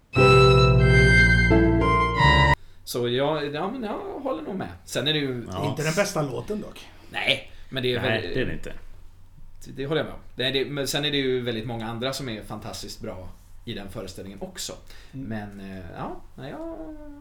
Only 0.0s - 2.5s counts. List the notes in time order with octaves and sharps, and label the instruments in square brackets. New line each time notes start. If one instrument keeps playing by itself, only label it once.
[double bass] A#1 [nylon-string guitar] C3 G4 B4 [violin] E6
[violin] G6 C7
[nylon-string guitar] C#4 E4 A4
[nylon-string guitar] A#4 [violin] C6
[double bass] C#2 D3 [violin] A#5 B5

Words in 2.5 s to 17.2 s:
Så jag, ja, men jag håller nog med. Sen är det ju... Ja. Inte den bästa låten dock. Nej, men det är Nej, väl... det är det inte. Det håller jag med om. Det är det, men sen är det ju väldigt många andra som är fantastiskt bra i den föreställningen också. Mm. Men eh, ja, ja,